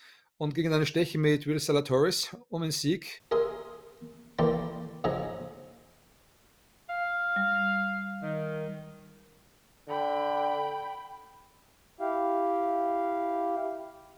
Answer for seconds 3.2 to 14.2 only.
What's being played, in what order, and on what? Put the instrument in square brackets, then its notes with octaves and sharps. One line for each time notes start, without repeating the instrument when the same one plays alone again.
[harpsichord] G#4 A#4 E5 C6 D#6
E3 A3 A#3 D5 G5 C6
F2 G#2 C#3 G#4 A#5
[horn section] F5
[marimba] G3
[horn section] D#3
[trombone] D3 [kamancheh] G5 B5
[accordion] E4 G4 F5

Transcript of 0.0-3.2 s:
und gegen eine Steche mit Will Salatoris um einen Sieg.